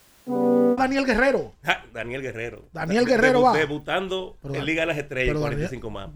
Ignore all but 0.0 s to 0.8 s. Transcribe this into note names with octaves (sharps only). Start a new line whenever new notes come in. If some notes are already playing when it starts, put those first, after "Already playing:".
C#3 G3 B3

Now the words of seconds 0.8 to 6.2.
Daniel Guerrero. Ja, Daniel Guerrero. Daniel Debu- Guerrero va. Debutando Pero en Liga de las Estrellas, pero 45 Daniel, más.